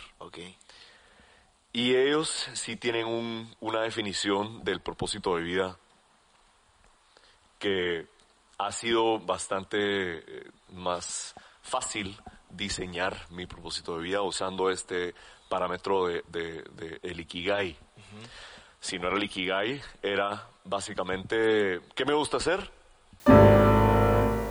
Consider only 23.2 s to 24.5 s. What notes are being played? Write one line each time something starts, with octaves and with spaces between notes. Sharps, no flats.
G#1 A2 C3 D5